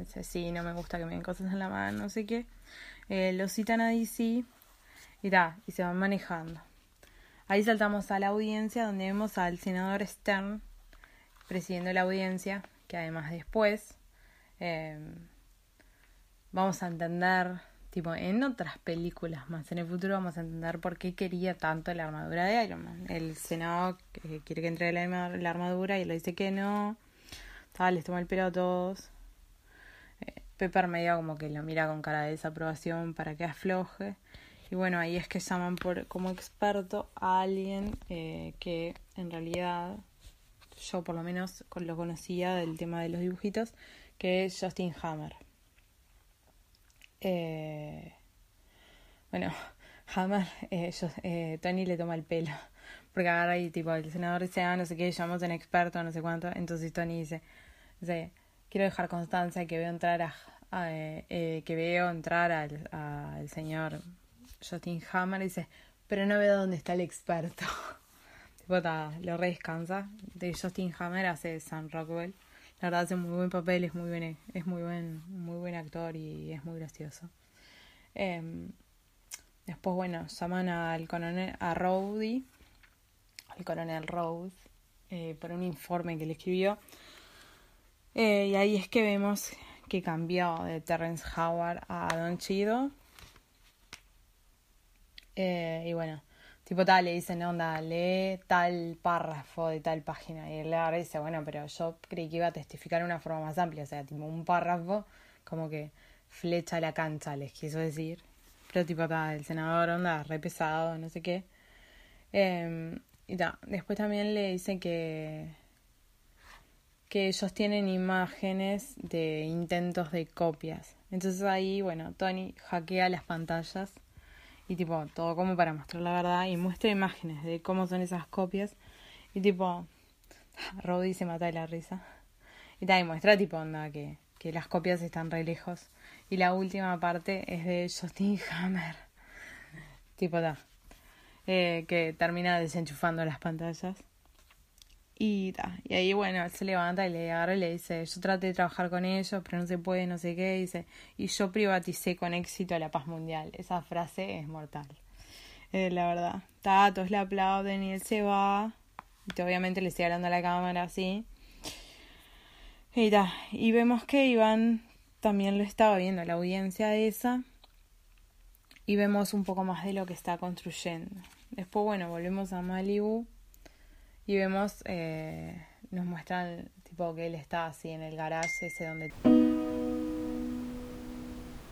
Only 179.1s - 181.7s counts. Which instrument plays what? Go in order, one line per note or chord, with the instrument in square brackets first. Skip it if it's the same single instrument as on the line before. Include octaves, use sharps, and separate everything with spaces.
[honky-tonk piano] B3 D#4